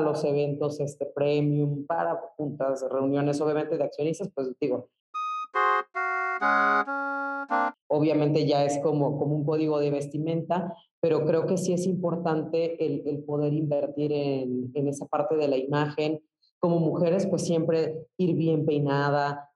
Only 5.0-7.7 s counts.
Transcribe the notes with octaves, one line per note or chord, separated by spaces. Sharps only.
D#6
F#4 G#4 C5 C6
F#4 F5
G#3 C#4 G#4 F#5
C#4
A#3 C4 D4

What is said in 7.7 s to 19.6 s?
obviamente ya es como, como un código de vestimenta, pero creo que sí es importante el, el poder invertir en, en, esa parte de la imagen. Como mujeres, pues siempre ir bien peinada,